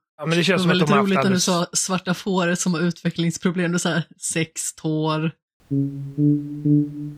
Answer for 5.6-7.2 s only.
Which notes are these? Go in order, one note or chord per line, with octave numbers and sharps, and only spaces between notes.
C#3
D3
D3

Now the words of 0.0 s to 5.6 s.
Ja, men det Det känns var som haft roligt när du sa svarta fåret som har utvecklingsproblem. Du sa sex tår,